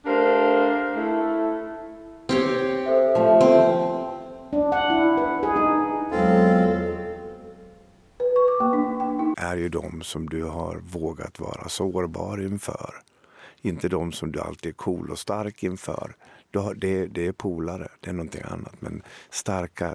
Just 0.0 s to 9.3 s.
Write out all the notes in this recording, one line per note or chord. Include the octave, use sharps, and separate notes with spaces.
A3 D4 G4 A#4 C5 F5
A3 E4
C4 G4 C#5
A4 C5 E5
F3 A3
C4
D4
F#5
E4
B4
G#4
D#4
E2 F#3 G#3 C4 F4 A4
B4
C#6
D6
A#3
D4
G5
D#4